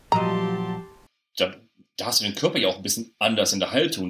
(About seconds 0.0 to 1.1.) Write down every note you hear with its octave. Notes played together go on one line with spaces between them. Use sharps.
A#2 F3 F#3 G4 D#5 A5 A#5 C6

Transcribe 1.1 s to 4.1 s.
da, da hast du den Körper ja auch ein bisschen anders in der Haltung.